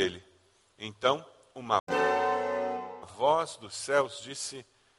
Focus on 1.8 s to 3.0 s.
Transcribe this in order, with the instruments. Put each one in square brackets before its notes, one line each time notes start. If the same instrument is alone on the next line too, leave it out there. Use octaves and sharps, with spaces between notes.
[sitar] F#2 B3 A4